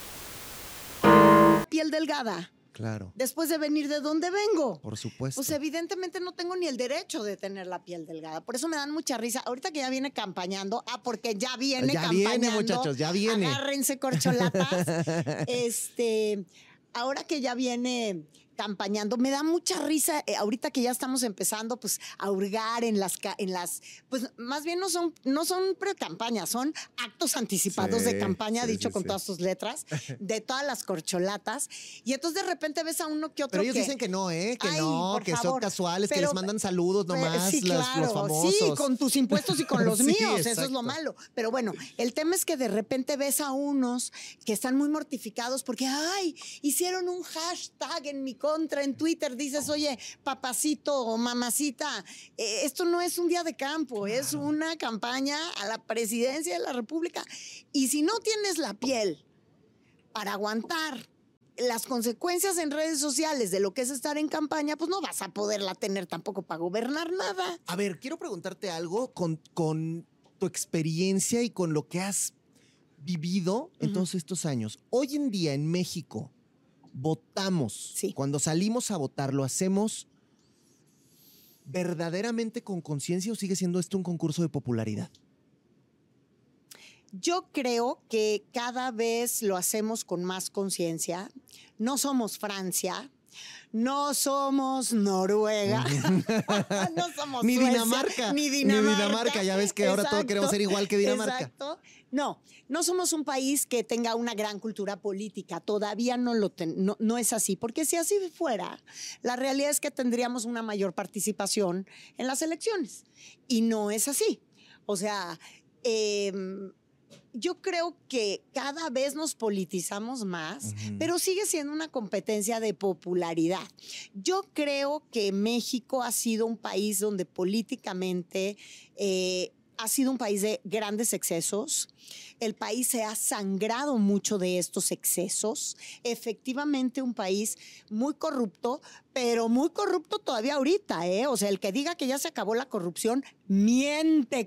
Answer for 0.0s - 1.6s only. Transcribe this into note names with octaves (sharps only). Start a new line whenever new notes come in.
G#1 G#3 A3 E4 A#4 D5 C6